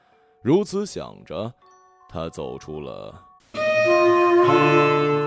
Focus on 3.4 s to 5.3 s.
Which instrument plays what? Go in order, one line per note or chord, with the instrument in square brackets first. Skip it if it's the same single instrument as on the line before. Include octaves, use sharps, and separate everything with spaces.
[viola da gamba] D#5
[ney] F4
[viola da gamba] D3 A4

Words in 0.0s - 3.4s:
如此想着，他走出了